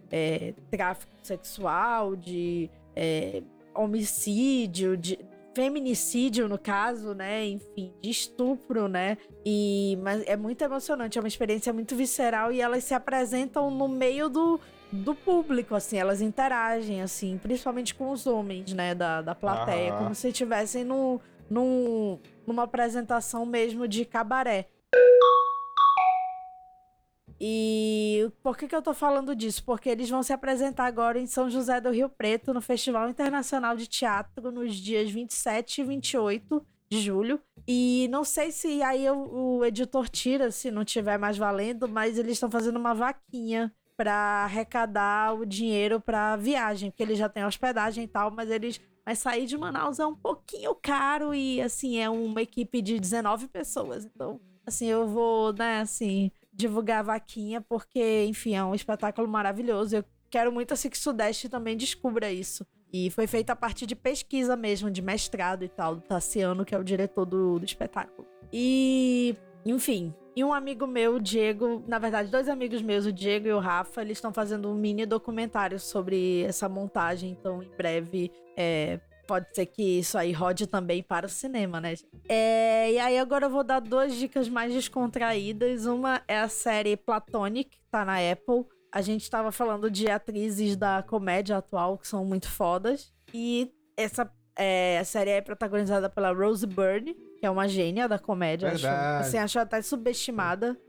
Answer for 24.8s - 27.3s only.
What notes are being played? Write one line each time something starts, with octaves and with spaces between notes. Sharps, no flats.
B4
C#6
C#6
F#5